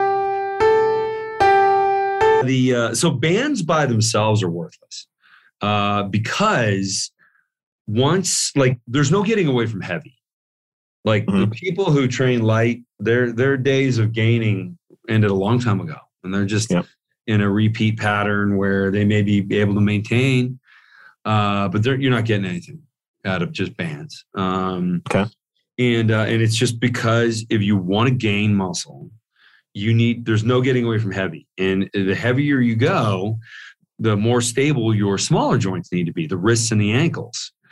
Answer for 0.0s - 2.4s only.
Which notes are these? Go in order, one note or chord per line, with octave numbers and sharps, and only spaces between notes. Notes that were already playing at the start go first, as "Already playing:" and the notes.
Already playing: G4
A4
G4
A4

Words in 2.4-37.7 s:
The uh, so bands by themselves are worthless uh, because once like there's no getting away from heavy. Like the Mhm. people who train light, their their days of gaining ended a long time ago, and they're just Yep. in a repeat pattern where they may be able to maintain, uh, but you're not getting anything out of just bands. Um, Okay. And uh, and it's just because if you want to gain muscle, you need there's no getting away from heavy, and the heavier you go, the more stable your smaller joints need to be, the wrists and the ankles.